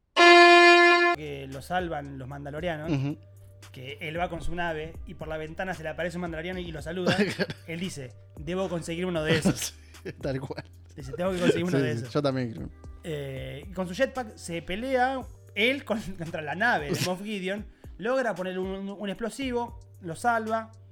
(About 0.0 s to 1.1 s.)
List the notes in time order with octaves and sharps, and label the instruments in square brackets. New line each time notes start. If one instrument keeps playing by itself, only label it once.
[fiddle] F4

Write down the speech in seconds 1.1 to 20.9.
que lo salvan los mandalorianos. Que él va con su nave y por la ventana se le aparece un mandaloriano y lo saluda, él dice, debo conseguir uno de esos. Tal cual. Dice, tengo que conseguir uno Sí, de esos. Yo también creo. Eh, con su jetpack se pelea él con- contra la nave de Moff Gideon, logra poner un, un explosivo, lo salva,